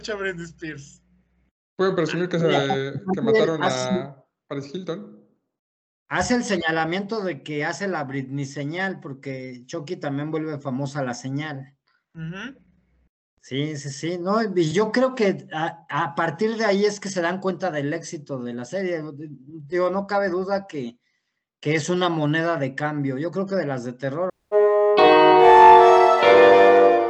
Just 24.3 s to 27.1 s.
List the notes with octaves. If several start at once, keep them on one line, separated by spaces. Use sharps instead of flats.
G#3
D#3 F#4
A#3 A5
E5
G2 F4 A#4 D5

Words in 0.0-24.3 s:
eché a Britney Spears. Pueden presumir que, se, que mataron a Paris Hilton hace el señalamiento de que hace la Britney señal, porque Chucky también vuelve famosa la señal. Sí, sí, sí, no, y yo creo que a, partir de ahí es que se dan cuenta del éxito de la serie. Digo, no cabe duda que, que es una moneda de cambio. Yo creo que de las de terror